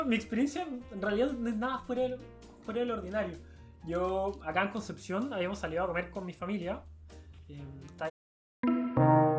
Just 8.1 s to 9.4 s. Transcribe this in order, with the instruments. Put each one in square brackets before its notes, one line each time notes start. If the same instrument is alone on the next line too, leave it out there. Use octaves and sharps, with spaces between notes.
[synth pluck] B3 E4
[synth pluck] C3 [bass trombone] D#3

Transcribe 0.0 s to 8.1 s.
mi experiencia, en realidad no es nada fuera del, fuera del ordinario. Yo, acá en Concepción, habíamos salido a comer con mi familia. Eh, estaba